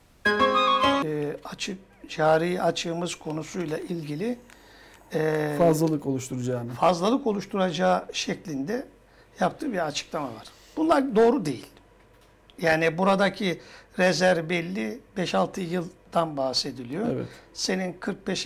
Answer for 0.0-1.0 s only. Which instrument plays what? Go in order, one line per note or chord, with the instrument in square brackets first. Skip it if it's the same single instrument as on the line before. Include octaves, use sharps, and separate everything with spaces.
[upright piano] G#3 [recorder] G#6
[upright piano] C4 [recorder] C#6
[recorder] D#6
C#6
[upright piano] C#4 [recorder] C6